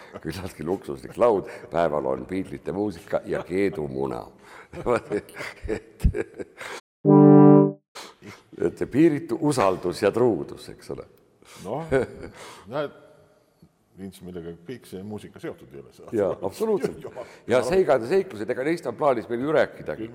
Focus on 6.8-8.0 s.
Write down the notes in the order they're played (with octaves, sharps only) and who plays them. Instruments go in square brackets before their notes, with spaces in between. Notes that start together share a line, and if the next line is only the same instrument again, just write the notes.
[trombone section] D3 G3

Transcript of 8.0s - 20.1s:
et piiritu usaldus ja truudus, eks ole. noh, näed, Vints, millega kõik see muusika seotud ei ole. jaa, absoluutselt. ja seigad ja seiklused, ega neist on plaanis meil ju rääkidagi küll.